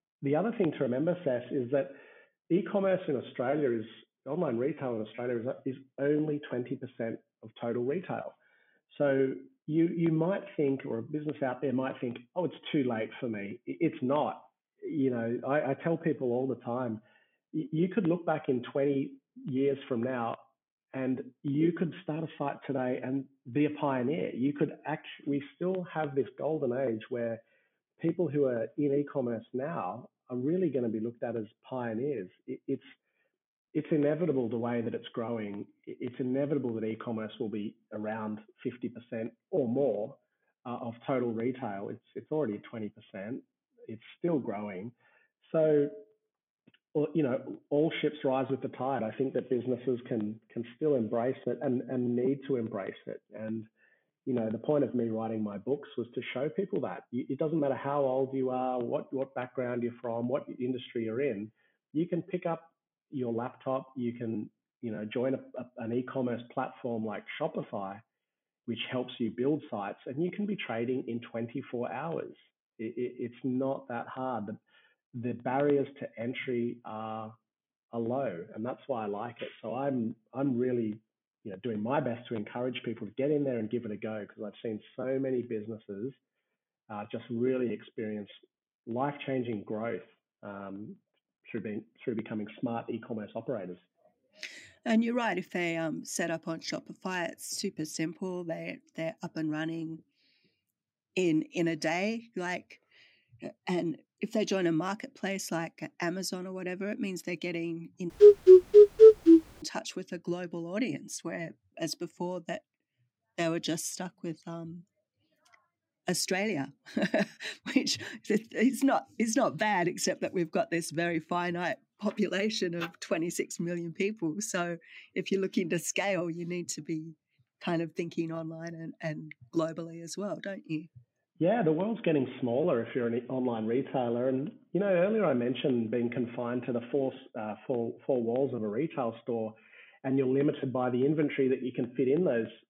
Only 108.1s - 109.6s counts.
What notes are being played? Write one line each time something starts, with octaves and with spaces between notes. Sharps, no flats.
G#4
F#4
G#4
A4
E4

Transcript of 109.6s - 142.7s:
touch with a global audience. Where as before that they were just stuck with um, Australia, which is not is not bad, except that we've got this very finite population of 26 million people. So if you're looking to scale, you need to be kind of thinking online and, and globally as well, don't you? Yeah, the world's getting smaller if you're an online retailer. And, you know, earlier I mentioned being confined to the four, uh, four, four walls of a retail store, and you're limited by the inventory that you can fit in those